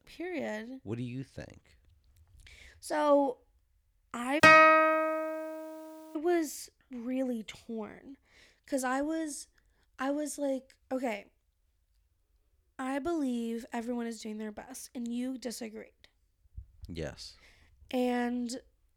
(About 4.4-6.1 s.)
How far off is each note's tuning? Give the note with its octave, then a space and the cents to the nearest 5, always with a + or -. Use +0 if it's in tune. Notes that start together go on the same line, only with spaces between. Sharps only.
D#4 +25